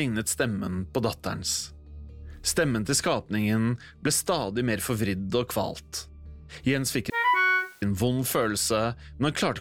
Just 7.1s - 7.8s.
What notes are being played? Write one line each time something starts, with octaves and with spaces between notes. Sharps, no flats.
A#4
B5
F#4